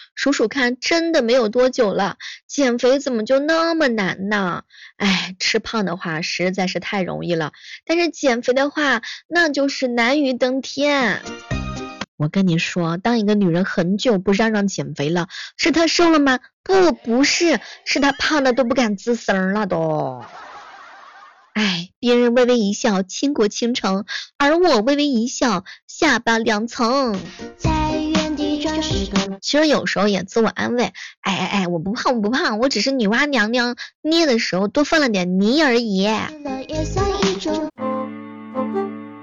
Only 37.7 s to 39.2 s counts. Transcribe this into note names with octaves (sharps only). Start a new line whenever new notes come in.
A2 A3 C4 D4
A2 A3 C4 D4
G4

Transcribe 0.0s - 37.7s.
数数看，真的没有多久了。减肥怎么就那么难呢？哎，吃胖的话实在是太容易了，但是减肥的话，那就是难于登天。我跟你说，当一个女人很久不嚷嚷减肥了，是她瘦了吗？不，不是，是她胖的都不敢吱声了都。”哎，别人微微一笑，倾国倾城，而我微微一笑，下巴两层在原地转身。其实有时候也自我安慰，哎哎哎，我不胖，我不胖，我只是女娲娘娘捏的时候多放了点泥而已。